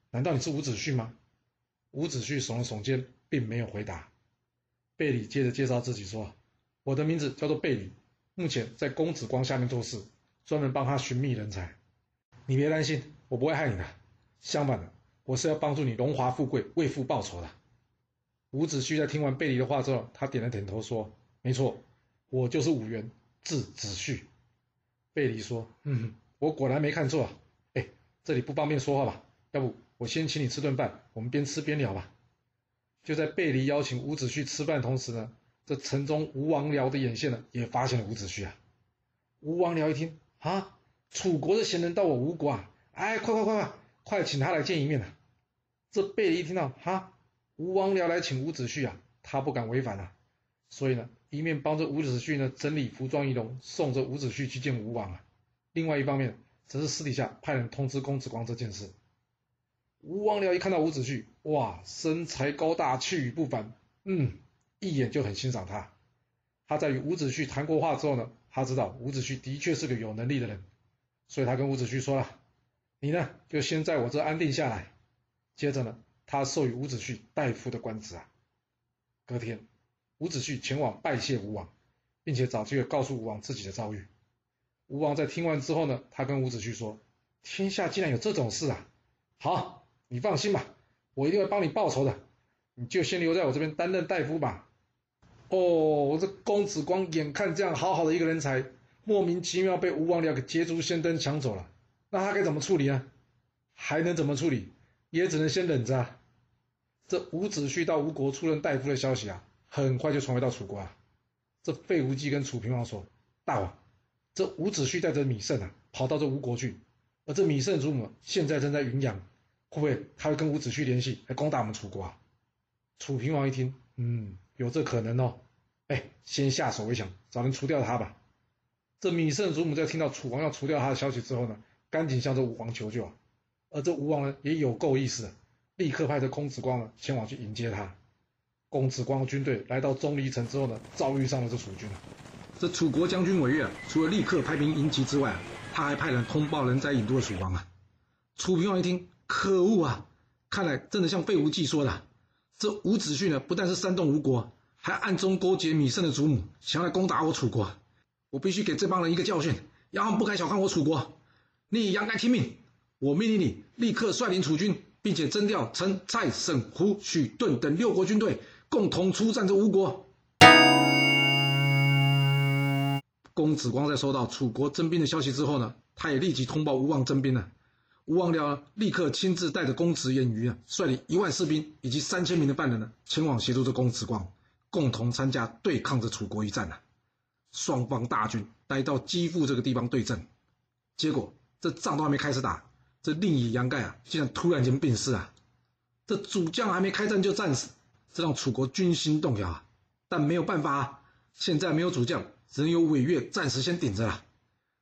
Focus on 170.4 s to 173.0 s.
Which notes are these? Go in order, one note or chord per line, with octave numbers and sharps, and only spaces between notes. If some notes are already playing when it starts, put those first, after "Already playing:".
C#3 B3 D#4 E4 C#7 F7